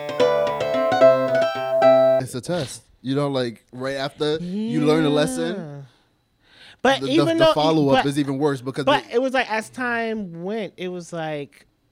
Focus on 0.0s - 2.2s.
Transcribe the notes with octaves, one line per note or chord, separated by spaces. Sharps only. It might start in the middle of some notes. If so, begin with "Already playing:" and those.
Already playing: D3
C5
D2 B4 D5
D3
C5 E5
C4
F#5
C3 C5 E5
B3
F#5
E5 G5
C3
C3 E5 G5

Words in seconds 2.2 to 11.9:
It's a test. You know, like right after you learn a lesson, But the, the, even the though, follow up is even worse because but they- it was like as time went, it was like,